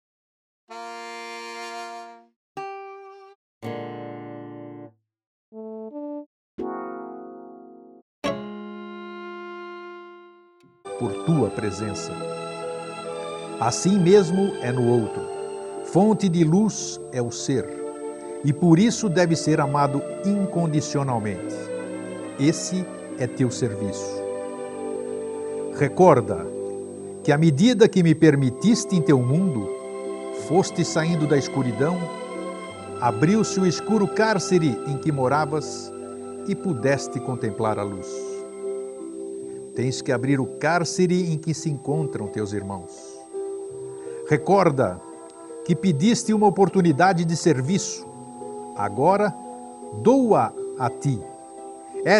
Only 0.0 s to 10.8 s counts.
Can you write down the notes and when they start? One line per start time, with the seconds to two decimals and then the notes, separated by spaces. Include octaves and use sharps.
0.71 A#3 F4
2.57 G4
3.63 A#2 D3 G#3
5.53 A3
5.91 D4
6.58 A#3 C4 E4 F#4 G#4 A#4
8.24 G#3 D4 F4 C#5 E5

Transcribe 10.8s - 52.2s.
por tua presença. Assim mesmo é no outro. Fonte de luz é o ser, e por isso deve ser amado incondicionalmente. Esse é teu serviço. Recorda que à medida que me permitiste em teu mundo, foste saindo da escuridão, abriu-se o escuro cárcere em que moravas e pudeste contemplar a luz. Tens que abrir o cárcere em que se encontram teus irmãos. Recorda que pediste uma oportunidade de serviço. Agora, doa a ti. É